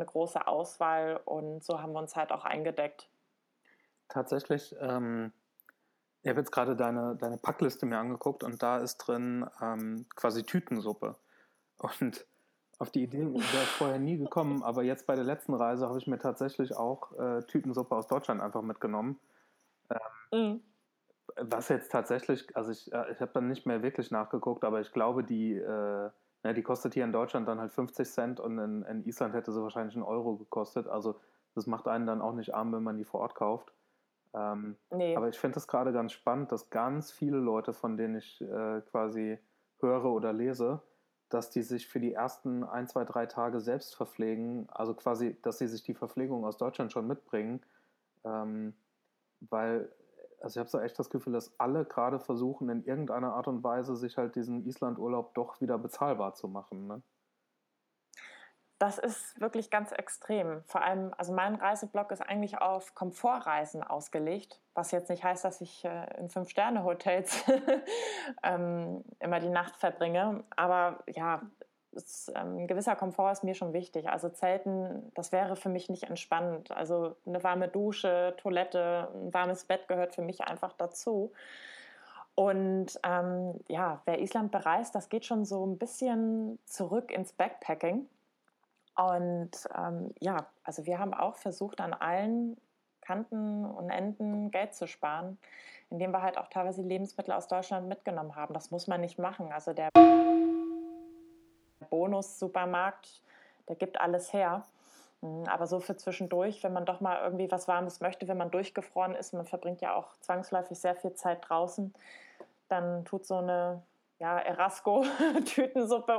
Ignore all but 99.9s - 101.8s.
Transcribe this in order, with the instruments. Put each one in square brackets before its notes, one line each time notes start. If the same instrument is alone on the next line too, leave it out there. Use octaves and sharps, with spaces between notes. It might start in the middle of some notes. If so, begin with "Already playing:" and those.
[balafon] E4 F5